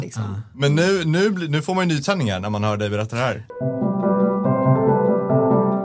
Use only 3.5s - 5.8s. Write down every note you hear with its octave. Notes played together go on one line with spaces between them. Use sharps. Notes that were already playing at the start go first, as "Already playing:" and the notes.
Already playing: B4
C3
G3
G3 B4
G3
C3 C5
C3
A4
G3 B4
G3
C3 A4
G3